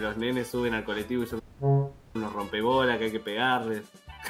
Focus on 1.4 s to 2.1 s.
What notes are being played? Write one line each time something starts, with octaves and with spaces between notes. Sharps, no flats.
C#3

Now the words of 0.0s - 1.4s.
los nenes suben al colectivo y son